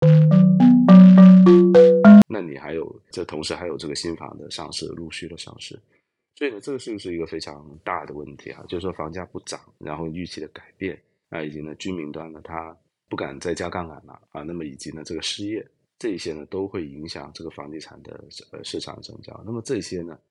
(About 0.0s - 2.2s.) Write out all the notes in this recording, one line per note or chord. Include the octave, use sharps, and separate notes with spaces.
D#3
F#3
B3
F#3
F#3
F4
B4
G#3